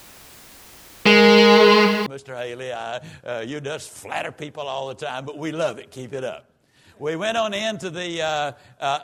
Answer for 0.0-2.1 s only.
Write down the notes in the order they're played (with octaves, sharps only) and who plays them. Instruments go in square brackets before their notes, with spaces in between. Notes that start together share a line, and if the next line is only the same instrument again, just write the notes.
[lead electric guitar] G#3 [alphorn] A#4